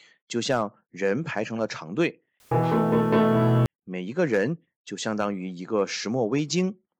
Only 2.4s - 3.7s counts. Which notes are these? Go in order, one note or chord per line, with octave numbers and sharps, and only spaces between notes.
B2 E3
A3
A3
A3
E4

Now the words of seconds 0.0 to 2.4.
就像人排成了长队，